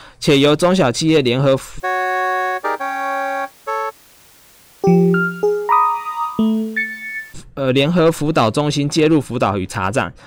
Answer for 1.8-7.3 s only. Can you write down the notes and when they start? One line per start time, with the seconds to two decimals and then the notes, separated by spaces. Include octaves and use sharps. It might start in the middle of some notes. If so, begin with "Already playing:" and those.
1.83 F#4 C#5
2.64 D#4 G4 G#4 A#4 D5
2.80 C#4 C#5 G5
3.67 A4 C#5
4.84 F3 G4
5.14 F6
5.43 G#4
5.69 A#5 B5 D6 D#6
6.39 A3
6.76 A6 C#7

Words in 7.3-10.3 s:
呃联合辅导中心介入辅导与查账；